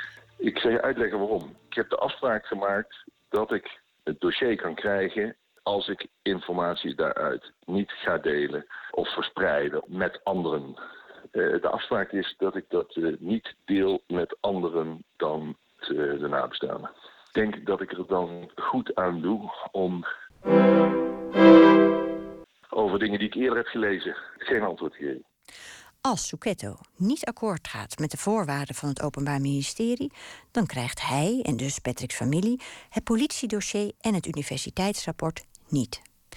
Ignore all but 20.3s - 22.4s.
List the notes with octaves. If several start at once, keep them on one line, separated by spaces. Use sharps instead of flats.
E3 G3 C4
E3 G3 E4 G4 C5